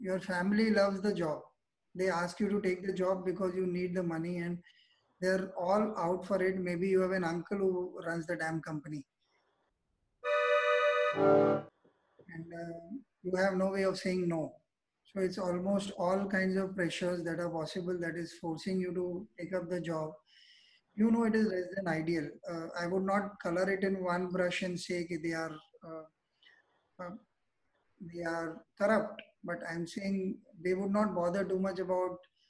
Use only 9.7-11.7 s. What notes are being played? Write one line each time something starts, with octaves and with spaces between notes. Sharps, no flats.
B4 D5 D#6
A2 D3 E3 G3